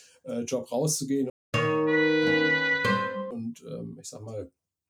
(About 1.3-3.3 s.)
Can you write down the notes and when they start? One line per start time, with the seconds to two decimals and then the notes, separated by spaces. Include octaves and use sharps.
1.54 D#3 C#5
1.88 B4
2.22 D#2 C#4
2.85 G3 C4 C5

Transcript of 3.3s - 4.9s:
und ähm, ich sag mal,